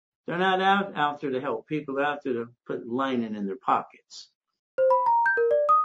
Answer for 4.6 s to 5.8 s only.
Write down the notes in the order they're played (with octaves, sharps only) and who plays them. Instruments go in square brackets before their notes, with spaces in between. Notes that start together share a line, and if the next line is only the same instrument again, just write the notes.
[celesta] C5
B5
A#5
G6
A#4
D5
D#6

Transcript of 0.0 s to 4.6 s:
They're not out, out there to help people. They're out there to put lining in their pockets.